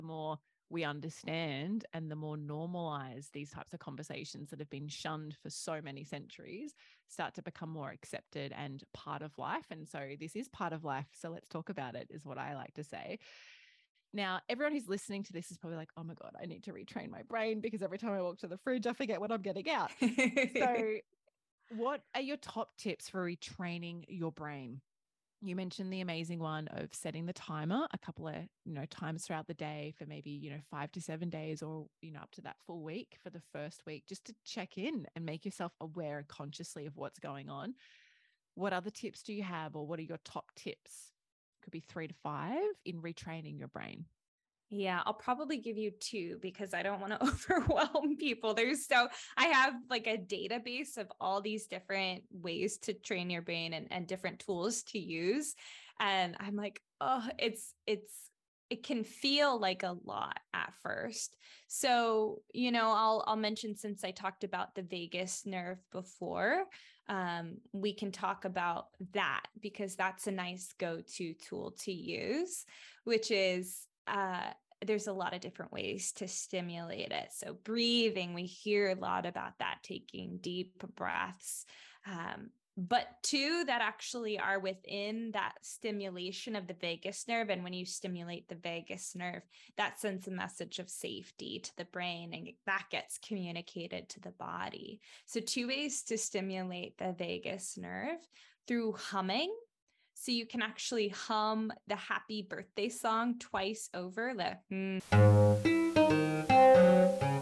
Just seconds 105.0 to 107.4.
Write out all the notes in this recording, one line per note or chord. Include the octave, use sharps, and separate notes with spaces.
G#2
E4
D#4
D#3
C4
F#3
C#3